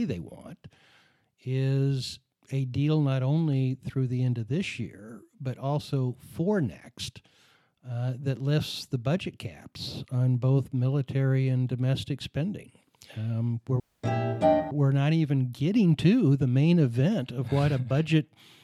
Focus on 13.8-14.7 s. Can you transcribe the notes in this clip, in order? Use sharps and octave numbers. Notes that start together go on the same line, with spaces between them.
A#2 E4 G4
D#2 D4 D#5 G5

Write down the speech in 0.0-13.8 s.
they want is a deal not only through the end of this year, but also for next. Uh, that lifts the budget caps on both military and domestic spending. Um, we're,